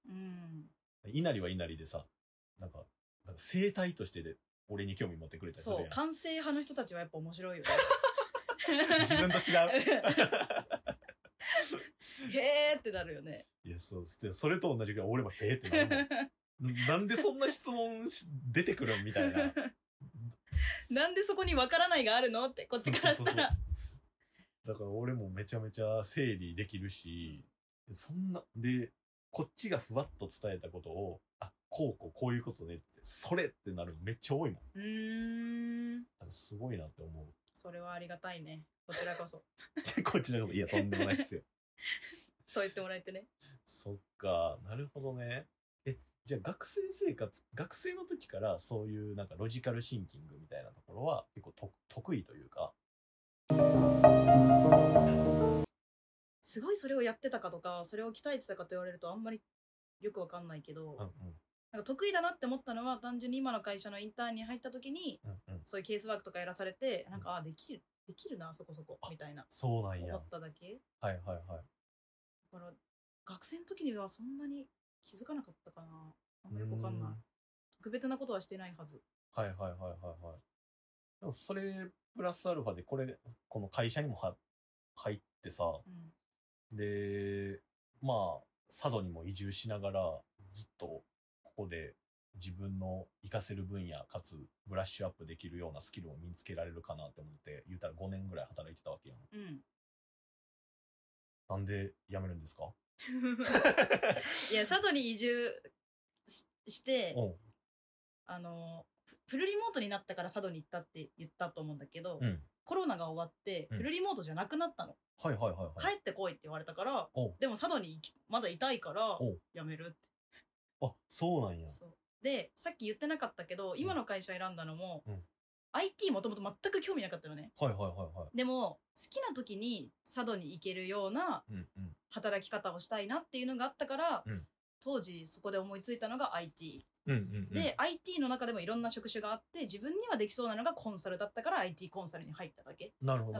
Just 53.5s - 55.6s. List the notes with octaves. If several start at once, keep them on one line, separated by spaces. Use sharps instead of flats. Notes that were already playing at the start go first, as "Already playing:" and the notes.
Already playing: C3 D#3 D#5
D5
C2
D5
C2 D#5
F5
C3
F5
D#3
D#5
D#2 D#5
D#3
A4